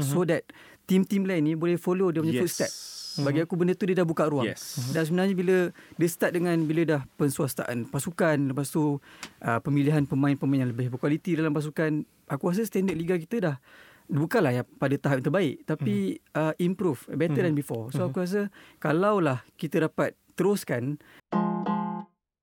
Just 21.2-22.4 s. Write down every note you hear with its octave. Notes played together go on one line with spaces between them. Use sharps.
F3 G#3
F3 G#3